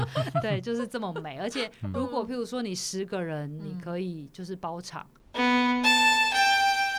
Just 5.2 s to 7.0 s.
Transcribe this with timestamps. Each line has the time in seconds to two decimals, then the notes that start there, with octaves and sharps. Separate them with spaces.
5.35 B3
5.84 A5
6.33 G5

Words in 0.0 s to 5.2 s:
对，就是这么美。而且如果譬如说你十个人，你可以就是包场，